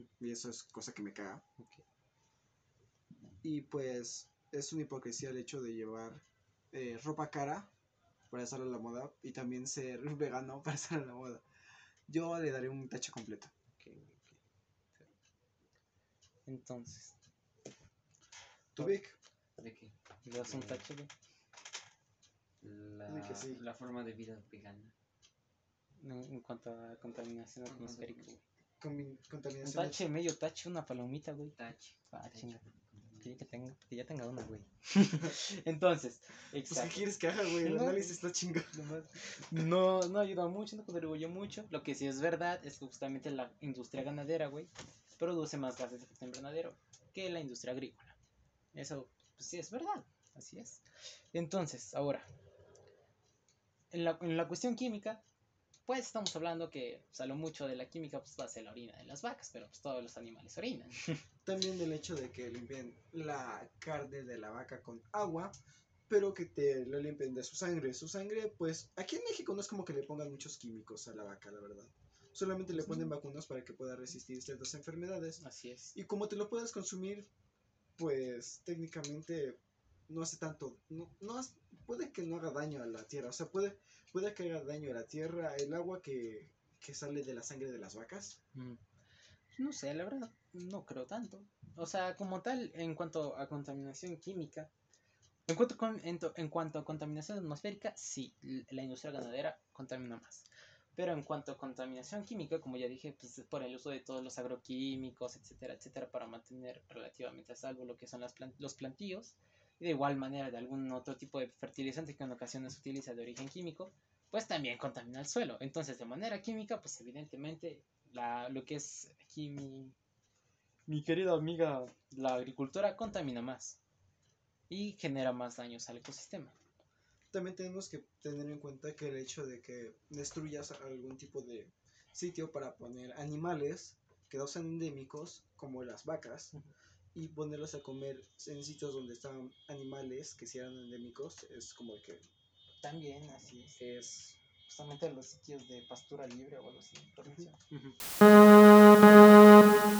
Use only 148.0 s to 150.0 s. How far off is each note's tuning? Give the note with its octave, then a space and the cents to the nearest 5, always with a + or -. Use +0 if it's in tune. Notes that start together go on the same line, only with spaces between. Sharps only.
G#3 +10
G#3 +10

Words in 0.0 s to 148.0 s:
Y eso es cosa que me caga. Y pues es una hipocresía el hecho de llevar eh, ropa cara para estar a la moda y también ser vegano para estar a la moda. Yo le daré un tacho completo. Ok, ok. Entonces, ¿Tú, Vic? ¿De qué? ¿le das un tacho, güey? La, De que sí. la forma de vida vegana. En, en cuanto a contaminación atmosférica, sí. güey. Con Un contaminación. tache, medio tache, una palomita, güey. Touch. Ah, chinga. Que, que tenga, que ya tenga una, güey. Entonces, Pues, ¿qué exacto. quieres que haga, güey? El No. análisis está chingado. No, no ayuda mucho, no contribuyó mucho. Lo que sí es verdad es que justamente la industria ganadera, güey, produce más gases de efecto invernadero que la industria agrícola. Eso, pues sí es verdad, así es. Entonces, ahora, en la, en la cuestión química, pues estamos hablando que, pues, a lo mucho de la química, pues va a ser la orina de las vacas, pero pues todos los animales orinan. También el hecho de que limpien la carne de la vaca con agua, pero que te lo limpien de su sangre. Su sangre, pues, aquí en México no es como que le pongan muchos químicos a la vaca, la verdad. Solamente le ponen vacunas para que pueda resistir ciertas enfermedades. Así es. Y como te lo puedes consumir, pues técnicamente no hace tanto, no, no puede que no haga daño a la tierra, o sea, puede, puede que haga daño a la tierra el agua que, que sale de la sangre de las vacas. Mm. No sé, la verdad, no creo tanto. O sea, como tal, en cuanto a contaminación química, en cuanto, con- en, to- en cuanto a contaminación atmosférica, sí, la industria ganadera contamina más. Pero en cuanto a contaminación química, como ya dije, pues es por el uso de todos los agroquímicos, etcétera, etcétera, para mantener relativamente a salvo lo que son las plan- los plantíos, y de igual manera de algún otro tipo de fertilizante que en ocasiones se utiliza de origen químico, pues también contamina el suelo. Entonces, de manera química, pues evidentemente la, lo que es aquí mi, mi querida amiga, la agricultura, contamina más y genera más daños al ecosistema. También tenemos que tener en cuenta que el hecho de que destruyas algún tipo de sitio para poner animales que no sean endémicos, como las vacas. Y ponerlos a comer en sitios donde están animales que sí eran endémicos, es como que También así es. es Justamente los sitios de pastura libre o algo así. protección.